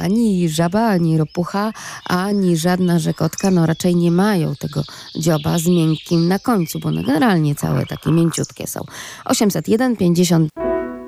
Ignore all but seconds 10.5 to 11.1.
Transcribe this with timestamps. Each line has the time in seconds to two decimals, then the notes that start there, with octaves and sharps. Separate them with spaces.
10.56 E4
10.60 F#4
10.64 B3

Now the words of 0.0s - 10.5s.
ani żaba, ani ropucha, ani żadna rzekotka, no raczej nie mają tego dzioba z miękkim na końcu, bo no generalnie całe takie mięciutkie są. 801 50